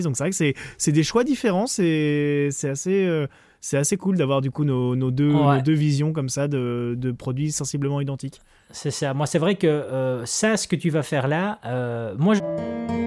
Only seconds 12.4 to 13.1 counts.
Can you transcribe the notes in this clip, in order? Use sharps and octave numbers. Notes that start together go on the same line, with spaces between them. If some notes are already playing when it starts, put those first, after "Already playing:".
Already playing: E3 D5
A#3
A#3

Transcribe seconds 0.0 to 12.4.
Donc c'est vrai que c'est, des choix différents. C'est, c'est assez. euh, c'est assez cool d'avoir du coup nos, nos deux, Ouais. nos deux visions comme ça de, de produits sensiblement identiques. C'est ça. Moi, c'est vrai que euh, ça, ce que tu vas faire là, euh, moi, je